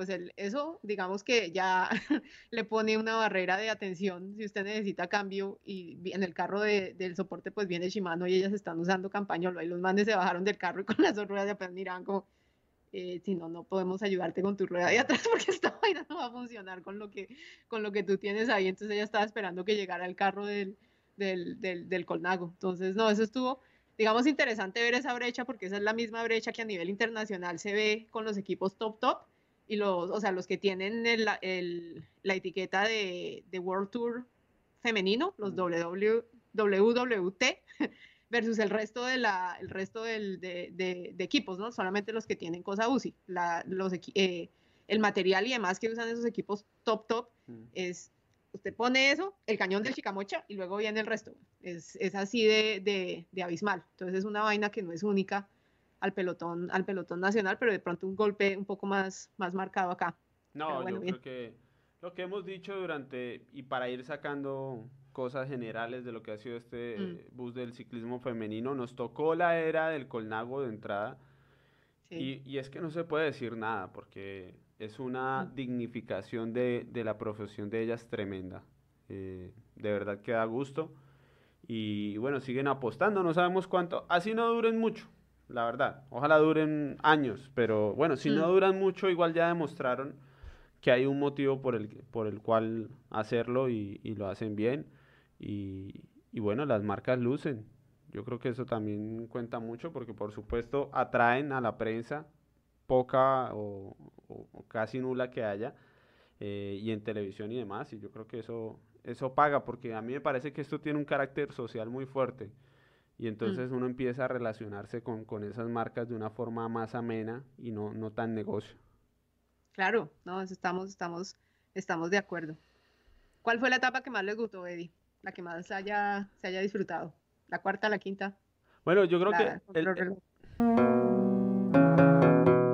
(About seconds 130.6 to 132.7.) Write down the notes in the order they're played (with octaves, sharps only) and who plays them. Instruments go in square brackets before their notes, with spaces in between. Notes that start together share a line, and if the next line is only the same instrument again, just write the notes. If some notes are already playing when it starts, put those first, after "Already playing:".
Already playing: [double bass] A#3
[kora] B2
[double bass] G3
[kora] C#3 [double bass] E3
[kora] C#3
B2
B2